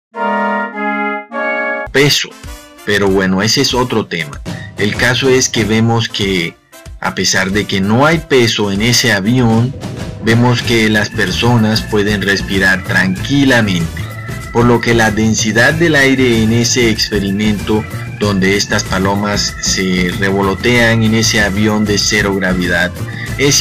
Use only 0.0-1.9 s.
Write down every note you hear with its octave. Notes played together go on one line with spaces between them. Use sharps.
D3 G#3 A3 B3 F4 A#4
G#3 C#4 G#4
G#3 A#3 C#4 D4 C#5